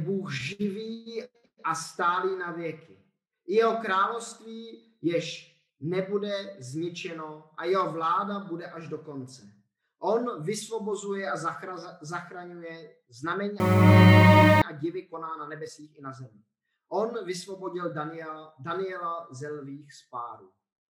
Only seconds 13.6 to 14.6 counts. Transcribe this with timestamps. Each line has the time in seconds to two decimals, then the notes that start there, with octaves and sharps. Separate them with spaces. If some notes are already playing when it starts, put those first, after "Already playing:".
Already playing: G#2 F#3
13.83 D#4